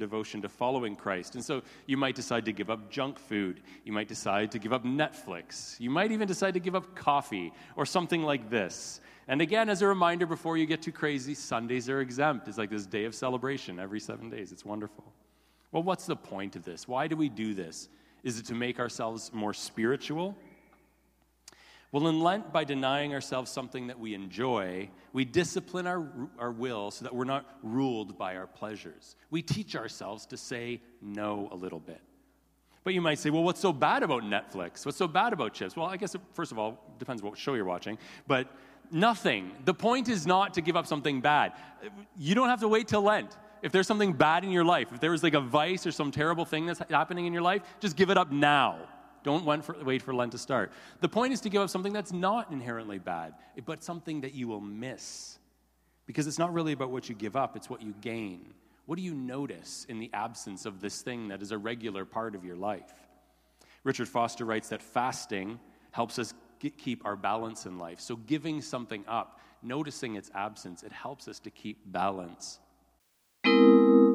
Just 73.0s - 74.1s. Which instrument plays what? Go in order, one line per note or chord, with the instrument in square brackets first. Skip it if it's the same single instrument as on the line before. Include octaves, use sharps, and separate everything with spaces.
[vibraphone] G#3 B3 C4 E4 A#4 D#6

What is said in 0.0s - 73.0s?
devotion to following Christ. And so you might decide to give up junk food. You might decide to give up Netflix. You might even decide to give up coffee or something like this. And again, as a reminder, before you get too crazy, Sundays are exempt. It's like this day of celebration every seven days. It's wonderful. Well, what's the point of this? Why do we do this? Is it to make ourselves more spiritual? Well, in Lent, by denying ourselves something that we enjoy, we discipline our, our will so that we're not ruled by our pleasures. We teach ourselves to say no a little bit. But you might say, well, what's so bad about Netflix? What's so bad about chips? Well, I guess, first of all, depends what show you're watching, but nothing. The point is not to give up something bad. You don't have to wait till Lent. If there's something bad in your life, if there was like a vice or some terrible thing that's happening in your life, just give it up now. Don't wait for, Lent to start. The point is to give up something that's not inherently bad, but something that you will miss. Because it's not really about what you give up, it's what you gain. What do you notice in the absence of this thing that is a regular part of your life? Richard Foster writes that fasting helps us get, keep our balance in life. So, giving something up, noticing its absence, it helps us to keep balance.